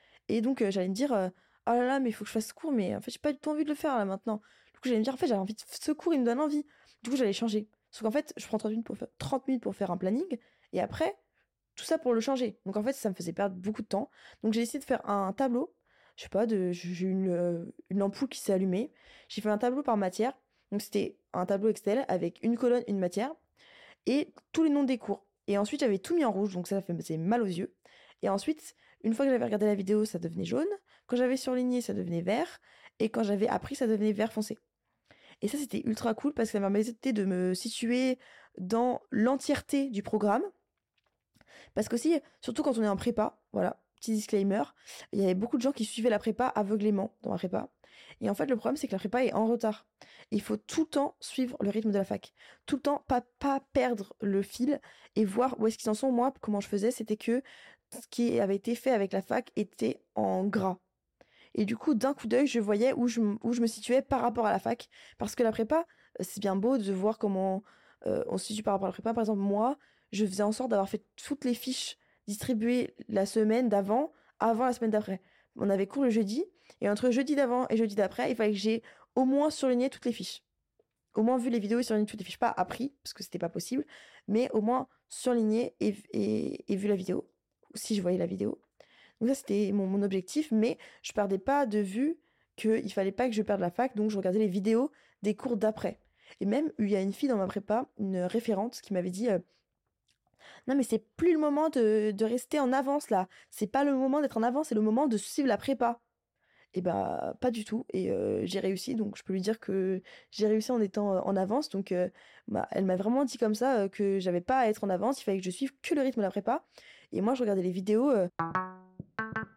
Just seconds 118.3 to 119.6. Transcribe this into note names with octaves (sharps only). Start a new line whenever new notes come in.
E3
F#3
A3
A3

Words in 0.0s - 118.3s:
et donc j'allais me dire, oh là là, mais il faut que je fasse ce cours, mais en fait j'ai pas du tout envie de le faire là maintenant. Du coup, j'allais me dire, en fait, j'avais envie de ce cours, il me donne envie. Du coup, j'allais changer. Sauf qu'en fait, je prends 30 minutes, pour faire, 30 minutes pour faire un planning, et après, tout ça pour le changer. Donc en fait, ça me faisait perdre beaucoup de temps. Donc j'ai essayé de faire un tableau. Je sais pas, j'ai une, euh, une ampoule qui s'est allumée. J'ai fait un tableau par matière. Donc c'était un tableau Excel avec une colonne, une matière et tous les noms des cours. Et ensuite, j'avais tout mis en rouge, donc ça faisait mal aux yeux. Et ensuite, une fois que j'avais regardé la vidéo, ça devenait jaune. Quand j'avais surligné, ça devenait vert. Et quand j'avais appris, ça devenait vert foncé. Et ça, c'était ultra cool parce que ça m'a permis de me situer dans l'entièreté du programme. Parce qu'aussi, surtout quand on est en prépa, voilà, petit disclaimer, il y avait beaucoup de gens qui suivaient la prépa aveuglément dans la prépa. Et en fait, le problème, c'est que la prépa est en retard. Il faut tout le temps suivre le rythme de la fac. Tout le temps, pas, pas perdre le fil et voir où est-ce qu'ils en sont. Moi, comment je faisais, c'était que ce qui avait été fait avec la fac était en gras. Et du coup, d'un coup d'œil, je voyais où je, où je me situais par rapport à la fac. Parce que la prépa, c'est bien beau de voir comment euh, on se situe par rapport à la prépa. Par exemple, moi, je faisais en sorte d'avoir fait toutes les fiches distribuées la semaine d'avant, avant la semaine d'après. On avait cours le jeudi, et entre jeudi d'avant et jeudi d'après, il fallait que j'ai au moins surligné toutes les fiches. Au moins vu les vidéos et surligné toutes les fiches. Pas appris, parce que c'était pas possible, mais au moins surligné et, et, vu la vidéo. Si je voyais la vidéo. Donc ça, c'était mon, mon, objectif, mais je perdais pas de vue qu'il fallait pas que je perde la fac, donc je regardais les vidéos des cours d'après. Et même, il y a une fille dans ma prépa, une référente, qui m'avait dit euh, Non, mais c'est plus le moment de, de rester en avance là. C'est pas le moment d'être en avance, c'est le moment de suivre la prépa. Et bah, pas du tout. Et euh, j'ai réussi, donc je peux lui dire que j'ai réussi en étant euh, en avance. Donc, euh, bah, elle m'a vraiment dit comme ça que j'avais pas à être en avance, il fallait que je suive que le rythme de la prépa. Et moi, je regardais les vidéos,